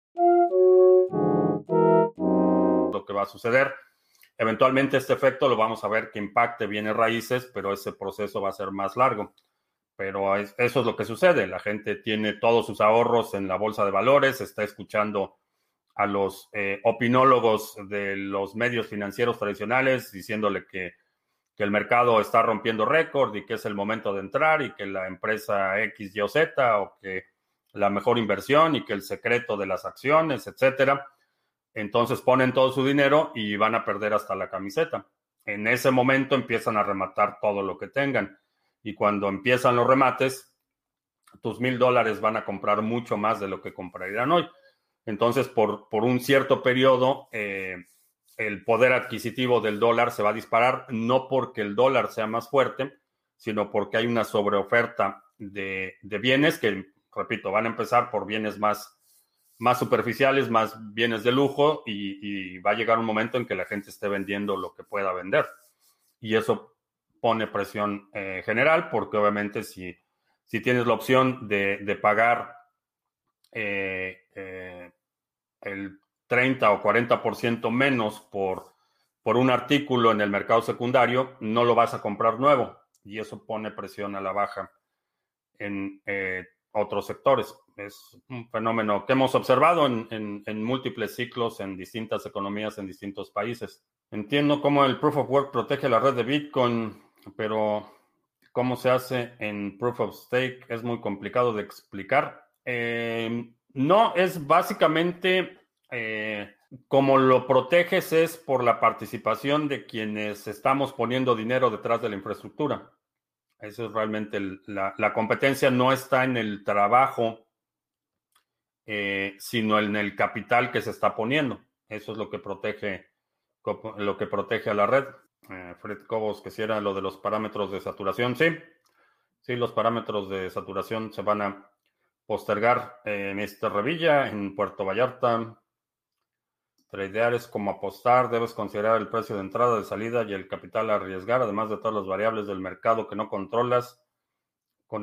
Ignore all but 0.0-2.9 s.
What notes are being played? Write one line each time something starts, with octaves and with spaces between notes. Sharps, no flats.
F4 F5
F#4 C#5
G#2 D3 E3 F3 F#4 G#4
E3 G#3 F#4 A#4 E5
F#2 F#3 C4 D#4 G4 C5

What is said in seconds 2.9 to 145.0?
lo que va a suceder. Eventualmente este efecto lo vamos a ver que impacte bienes raíces, pero ese proceso va a ser más largo. Pero eso es lo que sucede. La gente tiene todos sus ahorros en la bolsa de valores, está escuchando a los eh, opinólogos de los medios financieros tradicionales diciéndole que que el mercado está rompiendo récord y que es el momento de entrar y que la empresa X, Y o Z o que la mejor inversión y que el secreto de las acciones, etcétera. Entonces ponen todo su dinero y van a perder hasta la camiseta. En ese momento empiezan a rematar todo lo que tengan. Y cuando empiezan los remates, tus mil dólares van a comprar mucho más de lo que comprarían hoy. Entonces, por, por un cierto periodo, eh, el poder adquisitivo del dólar se va a disparar, no porque el dólar sea más fuerte, sino porque hay una sobreoferta de, de bienes que, repito, van a empezar por bienes más, más superficiales, más bienes de lujo, y, va a llegar un momento en que la gente esté vendiendo lo que pueda vender. Y eso pone presión eh, general, porque obviamente si, si tienes la opción de, pagar eh, eh, el 30 o 40% menos por, por un artículo en el mercado secundario, no lo vas a comprar nuevo y eso pone presión a la baja en otros sectores. Es un fenómeno que hemos observado en, en, múltiples ciclos en distintas economías en distintos países. Entiendo cómo el Proof of Work protege la red de Bitcoin, pero cómo se hace en Proof of Stake es muy complicado de explicar. Eh, no, es básicamente eh, como lo proteges es por la participación de quienes estamos poniendo dinero detrás de la infraestructura. Eso es realmente la, competencia no está en el trabajo, eh, sino en el capital que se está poniendo. Eso es lo que protege, lo que protege a la red. Eh, Fred Cobos, que si era lo de los parámetros de saturación, sí. Sí, los parámetros de saturación se van a postergar en esta revilla, en Puerto Vallarta, Tradear es como apostar, debes considerar el precio de entrada, de salida y el capital a arriesgar, además de todas las variables del mercado que no controlas. Con